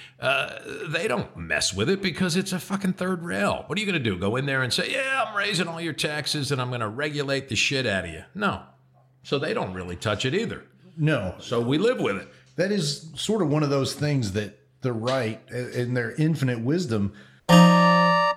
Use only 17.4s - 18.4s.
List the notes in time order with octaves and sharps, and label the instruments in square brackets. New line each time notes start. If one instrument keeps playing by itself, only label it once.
[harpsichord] F3 D#4 [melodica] D5 A#5